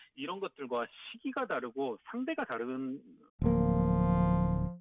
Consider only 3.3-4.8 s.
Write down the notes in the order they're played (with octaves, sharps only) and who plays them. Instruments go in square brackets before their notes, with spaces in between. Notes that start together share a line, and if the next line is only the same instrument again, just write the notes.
[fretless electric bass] D1 A#3 [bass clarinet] F3